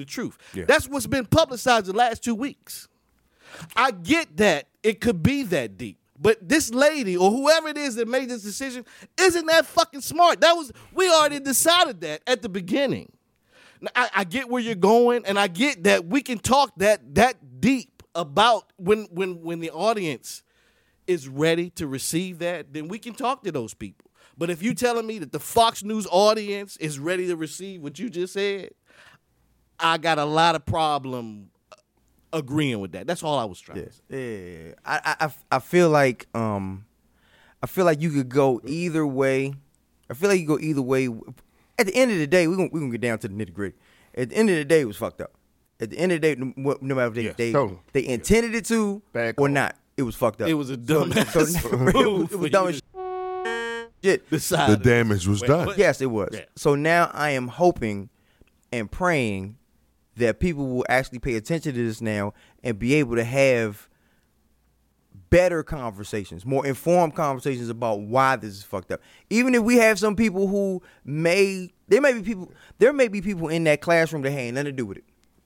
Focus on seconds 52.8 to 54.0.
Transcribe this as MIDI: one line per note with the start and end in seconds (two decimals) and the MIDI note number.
52.96 53.61 66
53.45 53.82 58